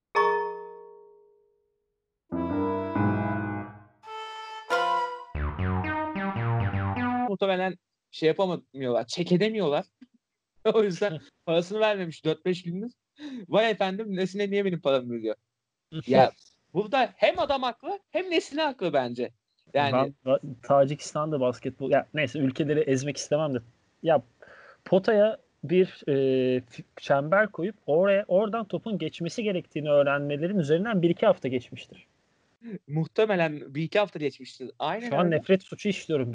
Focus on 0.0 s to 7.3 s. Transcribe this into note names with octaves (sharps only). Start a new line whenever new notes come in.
G#4 A#4 D#5 A#5 C#6
F2 E4
G2 A#4
B1 G#2
A4
F3 B4 F5 B5 C6
D2
F#2
D#4
G3
A#2
G2
G2
B3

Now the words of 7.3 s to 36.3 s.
muhtemelen şey yapamıyorlar. Çek edemiyorlar. o yüzden parasını vermemiş 4-5 gündür. Vay efendim Nesine niye benim paramı veriyor? ya burada hem adam haklı hem Nesine haklı bence. Yani ben, Tacikistan'da basketbol ya neyse ülkeleri ezmek istemem de ya potaya bir e, çember koyup oraya oradan topun geçmesi gerektiğini öğrenmelerin üzerinden bir iki hafta geçmiştir. Muhtemelen bir iki hafta geçmiştir. Aynen Şu an öyle. nefret suçu işliyorum